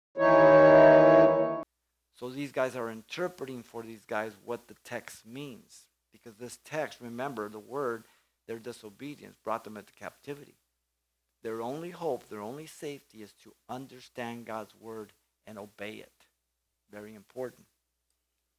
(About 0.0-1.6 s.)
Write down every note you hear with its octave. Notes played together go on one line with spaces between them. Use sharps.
D#2 E3 D#4 E4 C#5